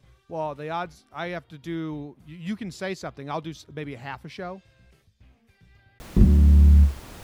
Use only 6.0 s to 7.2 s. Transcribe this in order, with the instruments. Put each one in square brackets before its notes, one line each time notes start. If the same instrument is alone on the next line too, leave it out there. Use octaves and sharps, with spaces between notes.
[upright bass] D2 F#3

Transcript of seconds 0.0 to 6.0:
well, the odds I have to do. You, you can say something. I'll do maybe a half a show.